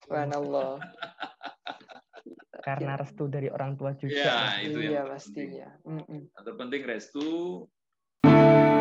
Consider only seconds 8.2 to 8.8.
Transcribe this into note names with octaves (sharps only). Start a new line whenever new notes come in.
D3 A3 E4 A4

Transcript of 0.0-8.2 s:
Allah. Karena restu dari orang tua juga. Ya, itu iya, pastinya. Yang terpenting restu